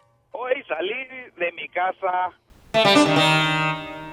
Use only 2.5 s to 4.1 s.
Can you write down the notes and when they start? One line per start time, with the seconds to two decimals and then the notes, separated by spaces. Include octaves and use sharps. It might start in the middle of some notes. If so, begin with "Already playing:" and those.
2.74 A3
2.85 G3
2.95 D4
3.06 D#3
3.16 D#3